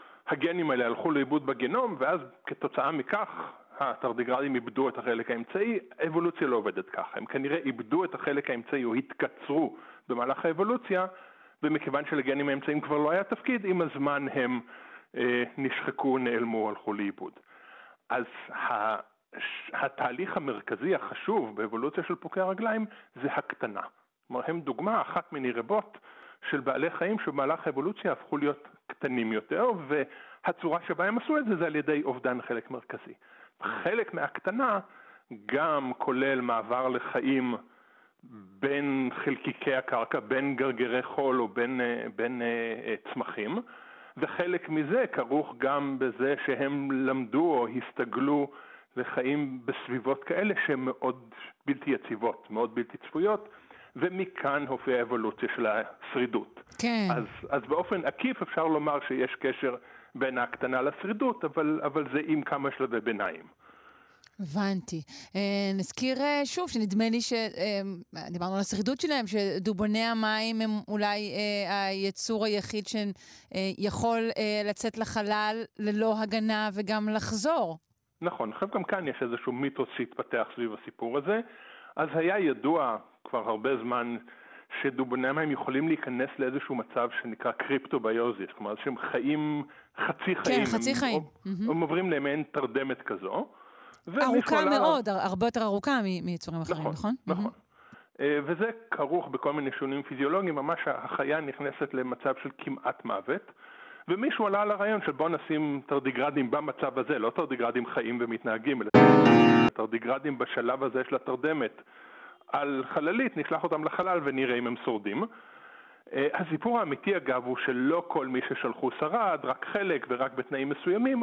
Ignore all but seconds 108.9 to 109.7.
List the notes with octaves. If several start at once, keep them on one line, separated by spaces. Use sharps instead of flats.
C3 D#3 G#3 B3 D4
A#2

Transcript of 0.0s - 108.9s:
הגנים האלה הלכו לאיבוד בגנום, ואז כתוצאה מכך התרדיגרדים איבדו את החלק האמצעי, האבולוציה לא עובדת ככה. הם כנראה איבדו את החלק האמצעי או התקצרו במהלך האבולוציה, ומכיוון שלגנים האמצעיים כבר לא היה תפקיד, עם הזמן הם נשחקו, נעלמו, הלכו לאיבוד. אז. התהליך המרכזי החשוב באבולוציה של פוקי הרגליים זה הקטנה. כלומר, הם דוגמה אחת מני רבות של בעלי חיים שבמהלך האבולוציה הפכו להיות קטנים יותר, והצורה שבה הם עשו את זה זה על ידי אובדן חלק מרכזי. חלק מהקטנה גם כולל מעבר לחיים בין חלקיקי הקרקע, בין גרגרי חול או בין, אה, בין uh, צמחים, וחלק מזה כרוך גם בזה שהם למדו או הסתגלו לחיים בסביבות כאלה שהן מאוד בלתי יציבות, מאוד בלתי צפויות, ומכאן הופיעה האבולוציה של השרידות. כן. אז, אז באופן עקיף אפשר לומר שיש קשר בין ההקטנה לשרידות, אבל, אבל זה עם כמה שלבי ביניים. הבנתי. אה, נזכיר אה, שוב שנדמה לי שדיברנו על השרידות שלהם, שדובוני המים הם אולי אה, היצור היחיד שיכול לצאת לחלל ללא הגנה וגם לחזור. נכון, עכשיו גם כאן יש איזשהו מיתוס שהתפתח סביב הסיפור הזה. אז היה ידוע כבר הרבה זמן שדובוני המים יכולים להיכנס לאיזשהו מצב שנקרא קריפטוביוזיס, כלומר שהם חיים חצי כן, חיים. כן, חצי הם, חיים. הם, הם עוברים למעין תרדמת כזו. ארוכה מאוד, הרבה יותר ארוכה מיצורים אחרים, נכון? נכון, נכון. אה, וזה כרוך בכל מיני שונים פיזיולוגיים, ממש החיה נכנסת למצב של כמעט מוות. ומישהו עלה על הרעיון של בוא נשים תרדיגרדים במצב הזה, לא תרדיגרדים חיים ומתנהגים, אלא